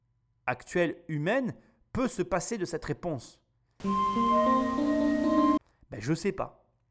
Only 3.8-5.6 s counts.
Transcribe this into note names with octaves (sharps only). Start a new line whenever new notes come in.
G3 C6
A#3
D#5
C4
D4 D#5
D4
D#4 C6
D4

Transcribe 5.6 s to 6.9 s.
Ben, Je ne sais pas.